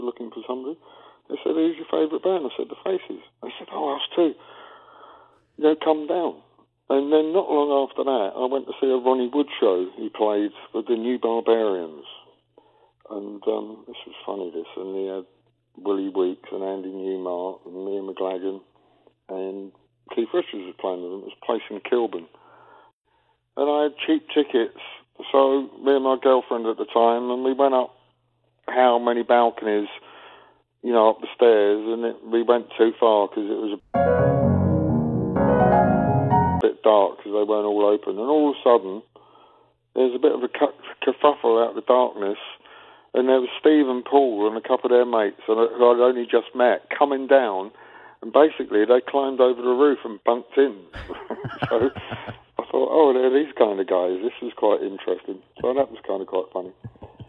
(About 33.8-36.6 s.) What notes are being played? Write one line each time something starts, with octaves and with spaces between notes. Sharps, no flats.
F1 C#5 F5
B4 D#5
C#3 C#5
C#5
F#1
D#3
D#2
F#3
C#2 C#5
B4 D#5
F#3 D#5 F#5
F5 G#5
G#1
C#3
F1 F#5 A#5